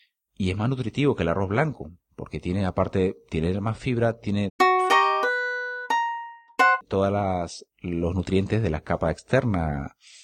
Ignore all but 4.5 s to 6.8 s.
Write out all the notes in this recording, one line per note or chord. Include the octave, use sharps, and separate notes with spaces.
F#4
G4 D#5 A#5 C#6
B4
A#5
C5 F#5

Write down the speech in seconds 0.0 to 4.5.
y es más nutritivo que el arroz blanco, porque tiene aparte, tiene más fibra, tiene